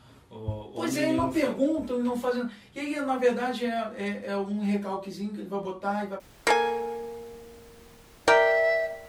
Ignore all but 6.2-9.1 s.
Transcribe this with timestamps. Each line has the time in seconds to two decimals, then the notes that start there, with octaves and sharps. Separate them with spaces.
6.47 A#3 A4 G#5
8.28 A#4 D5 E5 G5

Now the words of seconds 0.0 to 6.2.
Ou, pois é, e não perguntam e não fazem. E aí, na verdade, é, é, é um recalquezinho que ele vai botar e vai